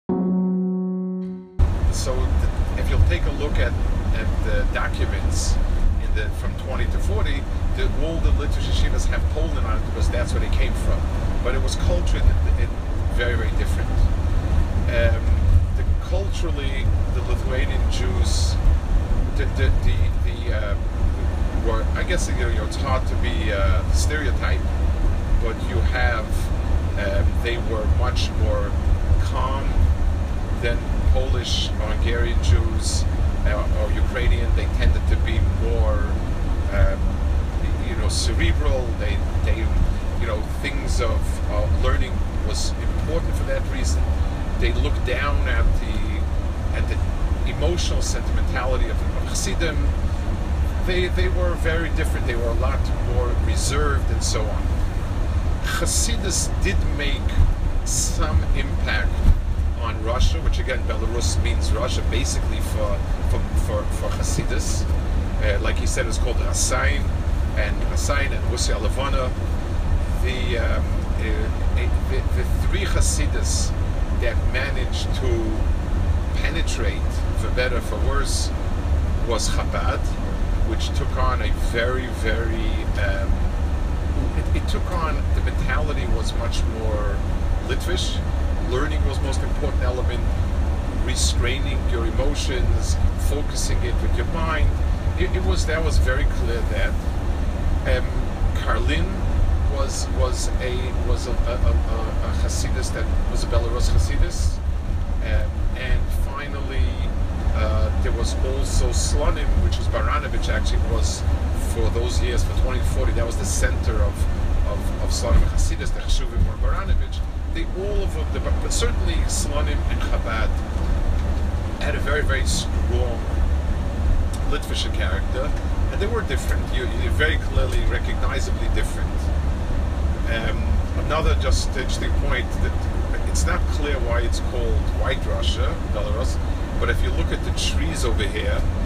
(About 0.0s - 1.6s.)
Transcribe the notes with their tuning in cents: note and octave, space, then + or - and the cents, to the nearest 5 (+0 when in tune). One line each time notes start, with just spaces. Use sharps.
F#3 +0 C4 +0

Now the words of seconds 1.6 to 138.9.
so if you'll take a look at, at the documents the from 20 to 40, the, all the Litvish yeshivas have Poland on it because that's where they came from. But it was culturally very, very different. Um, the, culturally, the Lithuanian Jews, the the the, the uh, I guess you know it's hard to be uh, stereotype, but you have um, they were much more calm than Polish Hungarian Jews uh, or Ukrainian. They tended to be more um, you know cerebral. They they you know things of learning was important for that reason. They looked down at the at the emotional sentimentality of, of Chassidim. They they were very different. They were a lot more reserved and so on. Hasidus did make some impact on Russia, which again Belarus means Russia, basically for for for, for Hasidus. Uh, like he said, it's called Rasain and Rasain and Levana. The, um, uh, the the three Hasidus that managed to penetrate, for better for worse, was Chabad, which took on a very very um, it, it, took on the mentality was much more Litvish. Learning was most important element. Restraining your emotions, focusing it with your mind. It, it was that was very clear that um, Karlin was was a was a, a, a, a Hasidus that was a Belarus Hasidus, um, and finally uh, there was also Slonim, which was Baranovich actually was for those years, for 2040, that was the center of, of, of Slonim and Hasidus, the Cheshuvim or Baranovich. They all of them, but certainly Slonim and Chabad had a very, very strong Litvish character, and they were different. You, you very clearly, recognizably different. Um, another just interesting point that it's not clear why it's called White Russia, Belarus, but if you look at the trees over here,